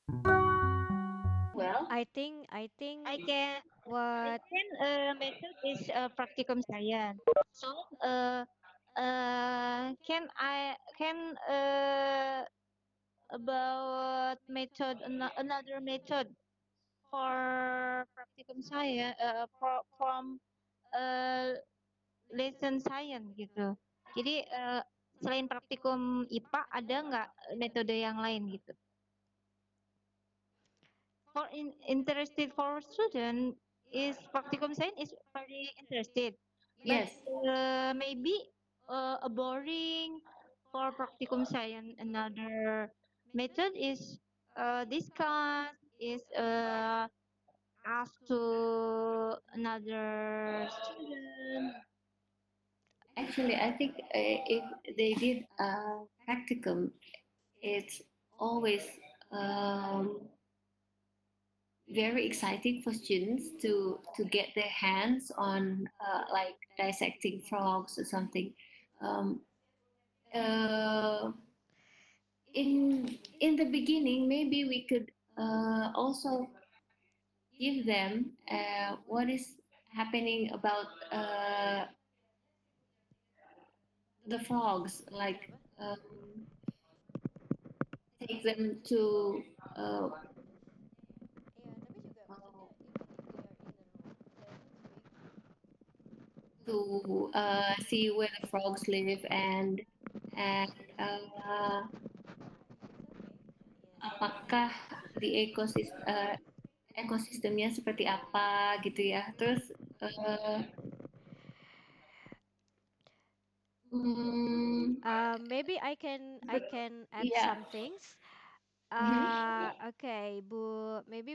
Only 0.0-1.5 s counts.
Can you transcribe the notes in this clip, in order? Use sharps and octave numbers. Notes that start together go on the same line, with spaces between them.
B2 D3
F1 G#2 F#4 F#5
F#2 C4
G3
F#2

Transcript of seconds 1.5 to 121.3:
well. I think I think I can I what can uh, method is uh, practicum science. So uh, uh, can I can uh, about method ano- another method for practicum science uh, for, from uh, lesson science gitu. Jadi uh, selain praktikum IPA ada nggak metode yang lain gitu? For in, interested for student is practicum science is very interested. But Yes. uh, maybe uh, a boring for practicum science another method is uh, discuss is uh, ask to another student Actually, I think uh, if they did a practicum, it's always um, very exciting for students to to get their hands on uh, like dissecting frogs or something. Um, uh, in in the beginning, maybe we could uh, also give them uh, what is happening about uh, the frogs, like um, take them to uh, to uh, see where the frogs live and and uh, apakah di ekosistem uh, ekosistemnya seperti apa gitu ya. Terus uh, hmm, uh, maybe I can I can add Yeah. some things. Mhm. Uh, okay, Bu, maybe